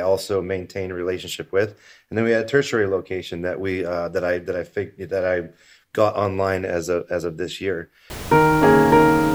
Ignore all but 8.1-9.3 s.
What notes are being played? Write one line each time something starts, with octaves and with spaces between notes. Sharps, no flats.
D#3 A#4
A#3 C#4 G#4
D#3 A#4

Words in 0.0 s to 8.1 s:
also maintain a relationship with, and then we had a tertiary location that we uh, that I that I fig- that I got online as of as of this year.